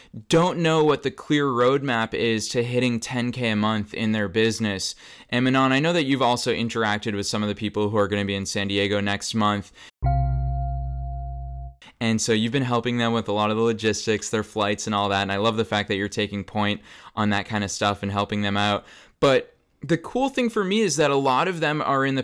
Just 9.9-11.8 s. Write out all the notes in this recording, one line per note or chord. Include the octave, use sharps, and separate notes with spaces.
B1 C3 F5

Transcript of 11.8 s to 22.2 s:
And so you've been helping them with a lot of the logistics, their flights, and all that. And I love the fact that you're taking point on that kind of stuff and helping them out. But the cool thing for me is that a lot of them are in the